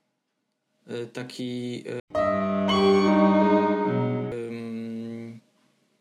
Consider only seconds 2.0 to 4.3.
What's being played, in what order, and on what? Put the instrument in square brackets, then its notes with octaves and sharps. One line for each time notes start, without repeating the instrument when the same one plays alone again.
[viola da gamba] G2 D4 [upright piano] D#5 E5
[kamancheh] G4 C#6 [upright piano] F#7
[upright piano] G3 G4 [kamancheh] D#4
[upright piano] G#3
[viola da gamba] B2 F#3